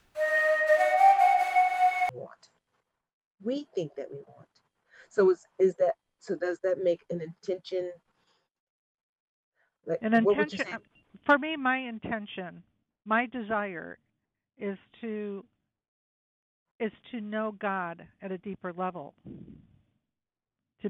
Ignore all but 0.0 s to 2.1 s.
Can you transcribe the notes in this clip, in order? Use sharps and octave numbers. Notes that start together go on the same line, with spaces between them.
D#5
D#5
F#5
G5
F#5
F#5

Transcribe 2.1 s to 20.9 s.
want. We think that we want. So is is that so does that make an intention like, an intention for me my intention, my desire is to is to know God at a deeper level. To